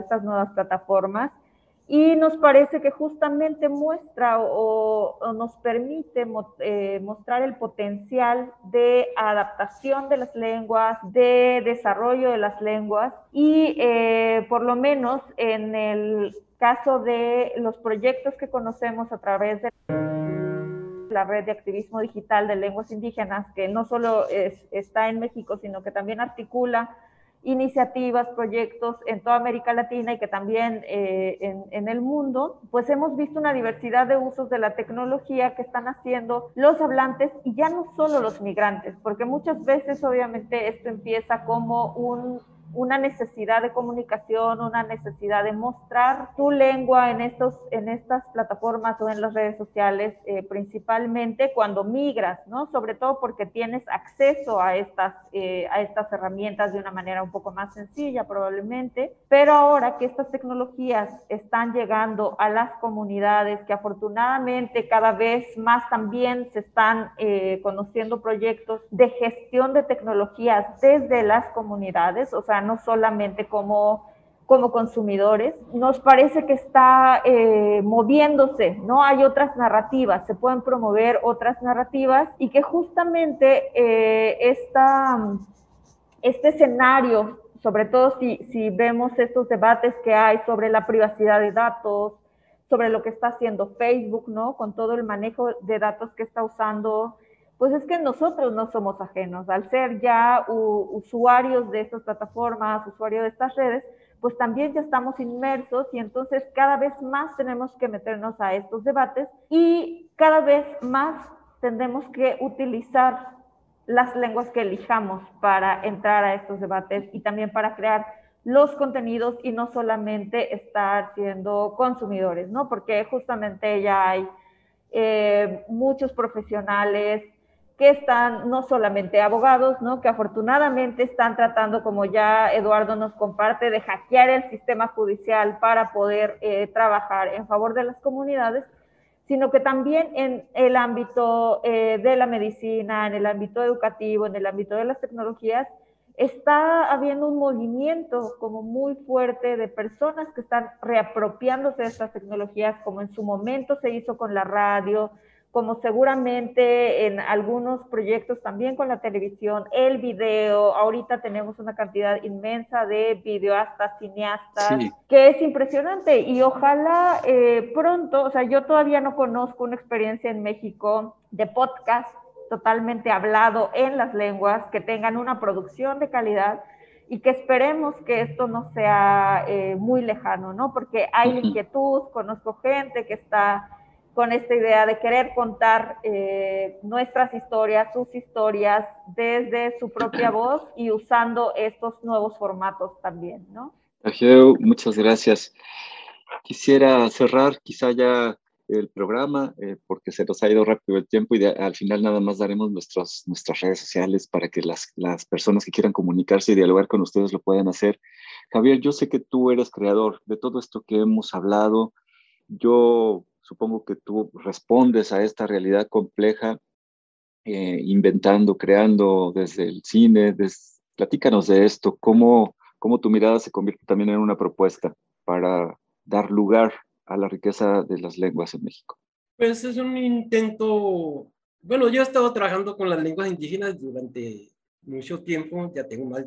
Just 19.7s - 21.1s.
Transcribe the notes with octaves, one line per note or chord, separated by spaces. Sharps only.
D#3
F#3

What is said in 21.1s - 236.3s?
la red de activismo digital de lenguas indígenas, que no solo está en México, sino que también articula iniciativas, proyectos en toda América Latina y que también eh, en, en, el mundo, pues hemos visto una diversidad de usos de la tecnología que están haciendo los hablantes y ya no solo los migrantes, porque muchas veces obviamente esto empieza como un una necesidad de comunicación, una necesidad de mostrar tu lengua en, estos, en estas plataformas o en las redes sociales, eh, principalmente cuando migras, ¿no? Sobre todo porque tienes acceso a estas, eh, a estas herramientas de una manera un poco más sencilla probablemente, pero ahora que estas tecnologías están llegando a las comunidades, que afortunadamente cada vez más también se están eh, conociendo proyectos de gestión de tecnologías desde las comunidades, o sea, no solamente como, como consumidores, nos parece que está eh, moviéndose, ¿no? Hay otras narrativas, se pueden promover otras narrativas y que justamente eh, este escenario, sobre todo si, si vemos estos debates que hay sobre la privacidad de datos, sobre lo que está haciendo Facebook, ¿no? Con todo el manejo de datos que está usando pues es que nosotros no somos ajenos. Al ser ya usuarios de estas plataformas, usuarios de estas redes, pues también ya estamos inmersos y entonces cada vez más tenemos que meternos a estos debates y cada vez más tendremos que utilizar las lenguas que elijamos para entrar a estos debates y también para crear los contenidos y no solamente estar siendo consumidores, ¿no? Porque justamente ya hay eh, muchos profesionales, que están no solamente abogados, ¿no? que afortunadamente están tratando, como ya Eduardo nos comparte, de hackear el sistema judicial para poder eh, trabajar en favor de las comunidades, sino que también en el ámbito eh, de la medicina, en el ámbito educativo, en el ámbito de las tecnologías, está habiendo un movimiento como muy fuerte de personas que están reapropiándose de estas tecnologías, como en su momento se hizo con la radio, como seguramente en algunos proyectos también con la televisión, el video, ahorita tenemos una cantidad inmensa de videoastas, cineastas, que es impresionante. Y ojalá eh, pronto, o sea, yo todavía no conozco una experiencia en México de podcast totalmente hablado en las lenguas, que tengan una producción de calidad y que esperemos que esto no sea eh, muy lejano, ¿no? Porque hay inquietud, conozco gente que está con esta idea de querer contar eh, nuestras historias, sus historias desde su propia voz y usando estos nuevos formatos también, ¿no? muchas gracias. Quisiera cerrar quizá ya el programa eh, porque se nos ha ido rápido el tiempo y al final nada más daremos nuestras nuestras redes sociales para que las, las personas que quieran comunicarse y dialogar con ustedes lo puedan hacer. Javier, yo sé que tú eres creador de todo esto que hemos hablado. Yo Supongo que tú respondes a esta realidad compleja eh, inventando, creando desde el cine. platícanos de esto, cómo, cómo tu mirada se convierte también en una propuesta para dar lugar a la riqueza de las lenguas en México. Pues es un intento, bueno, yo he estado trabajando con las lenguas indígenas durante mucho tiempo, ya tengo más